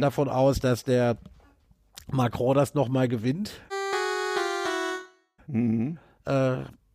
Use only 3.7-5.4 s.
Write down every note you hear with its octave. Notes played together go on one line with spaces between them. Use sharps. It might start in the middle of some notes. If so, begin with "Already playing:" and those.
Already playing: G4
F#4 G#4
F4 G4
E4 F#4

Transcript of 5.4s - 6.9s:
Mhm. Äh,